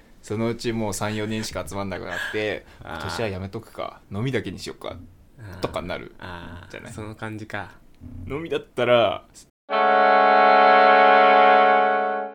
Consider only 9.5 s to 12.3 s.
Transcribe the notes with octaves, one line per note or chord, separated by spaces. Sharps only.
G#3 A3 C#4 F#5